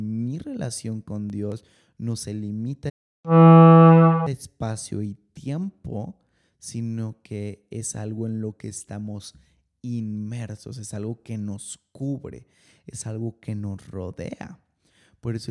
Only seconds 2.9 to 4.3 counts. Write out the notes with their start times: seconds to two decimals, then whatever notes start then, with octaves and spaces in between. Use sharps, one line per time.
3.27 E3